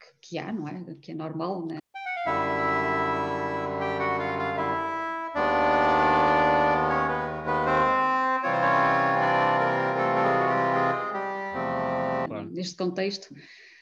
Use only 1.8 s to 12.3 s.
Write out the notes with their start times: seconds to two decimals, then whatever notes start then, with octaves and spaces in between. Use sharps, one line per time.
1.95 G5
2.06 F#5
2.16 F5
2.26 F#2 D3 G3 E4 E5
3.80 G4 G5
3.99 F#4 F#5
4.19 F4 F5
4.38 F4 F5
4.57 E4 E5
5.35 D#2 D#3 G#3 B3 D4 D5
6.89 C#4 C#5
7.08 B3 B4
7.47 B3 B4
7.66 C4 C5
8.43 C3 E3 G3 C4 F4 C#5
8.53 C5
8.62 C#4 C#5
9.21 D4 D5
9.59 A#3 A#4
9.98 A3 A4
10.16 A4
10.24 G#3 G#4
10.39 F#4
10.49 G3 G4
10.75 G#3 G#4
11.14 G3 G4
11.52 E2 C3 F3 A3 C4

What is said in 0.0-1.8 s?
que há, não é? Que é normal né?